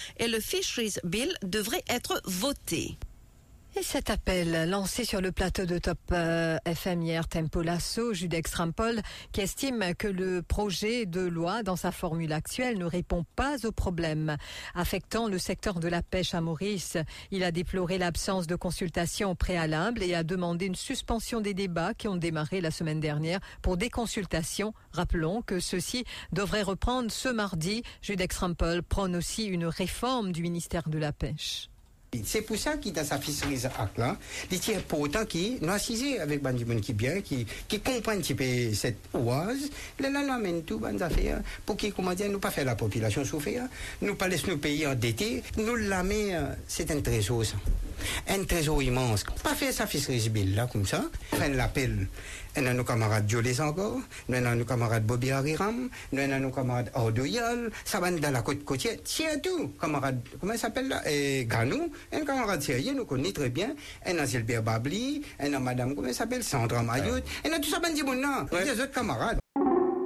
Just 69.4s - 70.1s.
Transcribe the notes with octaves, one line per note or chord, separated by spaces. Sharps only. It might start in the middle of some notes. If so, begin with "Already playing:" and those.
C#4
F#4
C4
F4
F#4